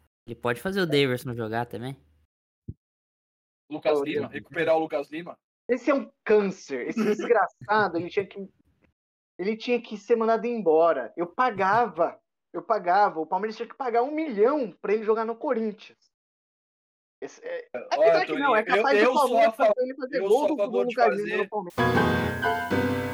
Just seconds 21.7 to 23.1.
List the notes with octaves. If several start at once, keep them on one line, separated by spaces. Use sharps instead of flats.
F1 B2 A#3 B5 G#6
F#1 E2 B2 A3 G#4 G6
A4 F5 B5 F#6 G6
G1 C3 B3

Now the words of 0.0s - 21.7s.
Ele pode fazer o Daverson jogar também. Lucas Lima, recuperar o Lucas Lima. Esse é um câncer. Esse desgraçado, ele tinha que. Ele tinha que ser mandado embora. Eu pagava. Eu pagava. O Palmeiras tinha que pagar um milhão pra ele jogar no Corinthians. Esse- é, apesar que não, é capaz eu- eu sou Palmeiras a favor- fazer ele fazer eu gol sou a do, do favor de fazer-.